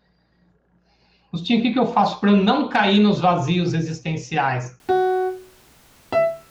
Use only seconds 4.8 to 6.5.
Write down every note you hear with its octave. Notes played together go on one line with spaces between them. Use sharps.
F#4
E5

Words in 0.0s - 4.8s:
Agostinho, o que, que eu faço para eu não cair nos vazios existenciais?